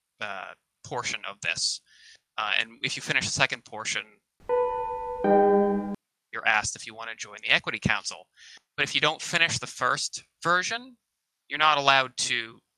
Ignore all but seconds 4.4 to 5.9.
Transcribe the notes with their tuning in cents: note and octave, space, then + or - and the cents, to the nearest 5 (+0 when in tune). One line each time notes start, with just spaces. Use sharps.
B4 +0 A5 +25
G#3 -45 D#4 -15 G5 +0